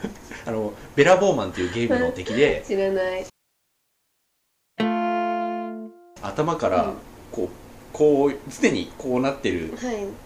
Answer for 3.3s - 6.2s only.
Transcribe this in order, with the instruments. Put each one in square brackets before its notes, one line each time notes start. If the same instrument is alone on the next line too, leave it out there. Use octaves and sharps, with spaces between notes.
[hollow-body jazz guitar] A3 [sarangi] F4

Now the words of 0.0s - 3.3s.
あのベラボーマンっていうゲームの敵で知らない。